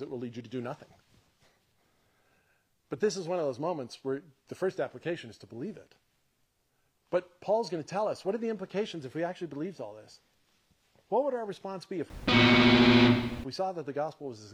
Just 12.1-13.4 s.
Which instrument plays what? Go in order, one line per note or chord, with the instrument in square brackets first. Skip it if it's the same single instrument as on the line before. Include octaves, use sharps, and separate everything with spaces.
[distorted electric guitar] A#2 B3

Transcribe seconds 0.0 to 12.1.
it will lead you to do nothing. But this is one of those moments where the first application is to believe it. But Paul's going to tell us what are the implications if we actually believed all this? What would our response be if